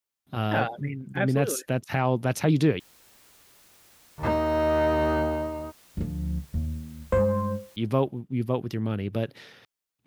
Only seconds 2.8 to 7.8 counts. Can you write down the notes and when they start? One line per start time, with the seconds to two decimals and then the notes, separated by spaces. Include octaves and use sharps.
4.19 D#2 D#4
5.97 D2 F3
6.54 D#2
7.12 G2 G#3 C5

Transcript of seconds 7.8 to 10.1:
You vote you vote with your money, but